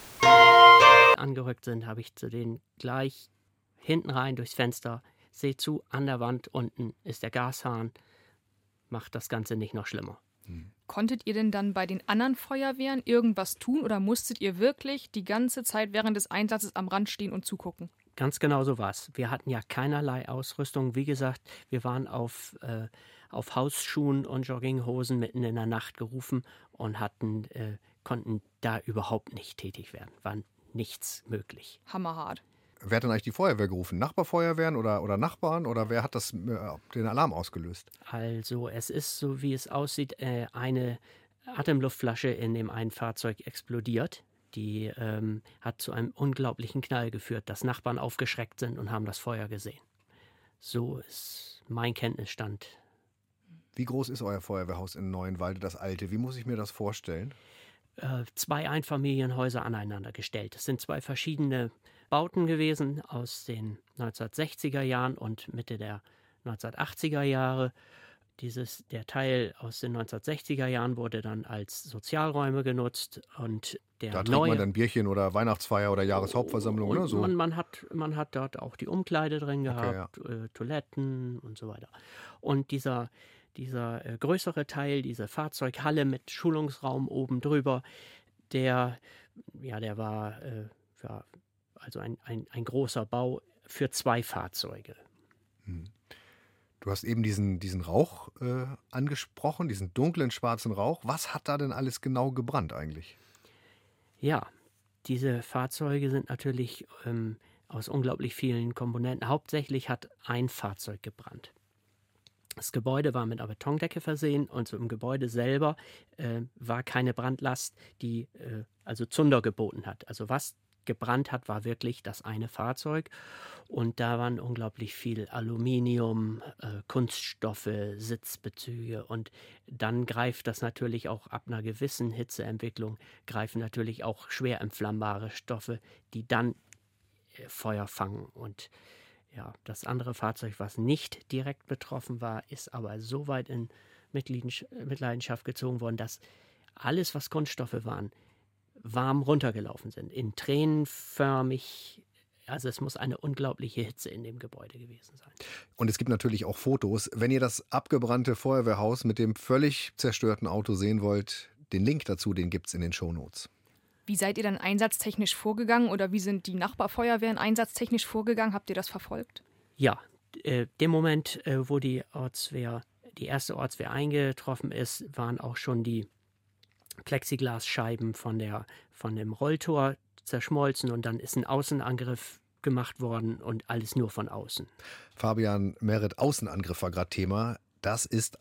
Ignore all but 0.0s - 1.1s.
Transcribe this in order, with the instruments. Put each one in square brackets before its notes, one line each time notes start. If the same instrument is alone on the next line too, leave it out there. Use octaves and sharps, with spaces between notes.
[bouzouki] F4 A#4 [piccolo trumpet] C6
[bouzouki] D#4 A#4 D5 [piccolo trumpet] C5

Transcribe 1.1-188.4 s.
angerückt sind, habe ich zu denen gleich hinten rein durchs Fenster, seht zu, an der Wand unten ist der Gashahn, macht das Ganze nicht noch schlimmer. Konntet ihr denn dann bei den anderen Feuerwehren irgendwas tun oder musstet ihr wirklich die ganze Zeit während des Einsatzes am Rand stehen und zugucken? Ganz genau so war's. Wir hatten ja keinerlei Ausrüstung. Wie gesagt, wir waren auf, äh, auf Hausschuhen und Jogginghosen mitten in der Nacht gerufen und hatten, äh, konnten da überhaupt nicht tätig werden. War nichts möglich. Hammerhart. Wer hat denn eigentlich die Feuerwehr gerufen? Nachbarfeuerwehren oder, oder Nachbarn? Oder wer hat das, äh, den Alarm ausgelöst? Also es ist, so wie es aussieht, äh, eine Atemluftflasche in dem einen Fahrzeug explodiert. Die ähm, hat zu einem unglaublichen Knall geführt, dass Nachbarn aufgeschreckt sind und haben das Feuer gesehen. So ist mein Kenntnisstand. Wie groß ist euer Feuerwehrhaus in Neuenwalde, das alte? Wie muss ich mir das vorstellen? Äh, zwei Einfamilienhäuser aneinander gestellt. Es sind zwei verschiedene Bauten gewesen aus den 1960er Jahren und Mitte der 1980er Jahre. Dieses, der Teil aus den 1960er Jahren wurde dann als Sozialräume genutzt und der da trinkt neue, man dann Bierchen oder Weihnachtsfeier oder Jahreshauptversammlung oder so. Man, man, hat, man hat dort auch die Umkleide drin gehabt, äh, Toiletten und so weiter. Und dieser, dieser äh, größere Teil, diese Fahrzeughalle mit Schulungsraum oben drüber, der, ja, der war äh, ja, also ein, ein, ein großer Bau für zwei Fahrzeuge. Du hast eben diesen, diesen Rauch äh, angesprochen, diesen dunklen schwarzen Rauch. Was hat da denn alles genau gebrannt eigentlich? Ja, diese Fahrzeuge sind natürlich ähm, aus unglaublich vielen Komponenten. Hauptsächlich hat ein Fahrzeug gebrannt. Das Gebäude war mit einer Betondecke versehen und so im Gebäude selber äh, war keine Brandlast, die äh, also Zunder geboten hat. Also was gebrannt hat, war wirklich das eine Fahrzeug. Und da waren unglaublich viel Aluminium, äh, Kunststoffe, Sitzbezüge. Und dann greift das natürlich auch ab einer gewissen Hitzeentwicklung, greifen natürlich auch schwer entflammbare Stoffe, die dann äh, Feuer fangen. Und ja, das andere Fahrzeug, was nicht direkt betroffen war, ist aber so weit in Mitleidenschaft gezogen worden, dass alles, was Kunststoffe waren, warm runtergelaufen sind, in tränenförmig. Also es muss eine unglaubliche Hitze in dem Gebäude gewesen sein. Und es gibt natürlich auch Fotos. Wenn ihr das abgebrannte Feuerwehrhaus mit dem völlig zerstörten Auto sehen wollt, den Link dazu, den gibt's in den Shownotes. Wie seid ihr dann einsatztechnisch vorgegangen oder wie sind die Nachbarfeuerwehren einsatztechnisch vorgegangen? Habt ihr das verfolgt? Ja, äh, dem Moment, äh, wo die Ortswehr, die erste Ortswehr eingetroffen ist, waren auch schon die Plexiglasscheiben von, der, von dem Rolltor zerschmolzen und dann ist ein Außenangriff gemacht worden und alles nur von außen. Fabian Meret, Außenangriff war gerade Thema. Das ist